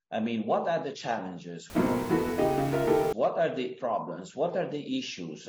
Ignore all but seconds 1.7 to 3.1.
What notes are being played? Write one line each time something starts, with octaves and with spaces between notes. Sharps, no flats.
F2 G#2 B2 F#3 A#3 C4
E2 E3 A3 B3 F#4
C#3 D#4 G4 G#4 D#5
C#3
F4 A#4 E5
D#3 A3 E4 G4 A4 A#4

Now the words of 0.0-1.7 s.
I mean, what are the challenges?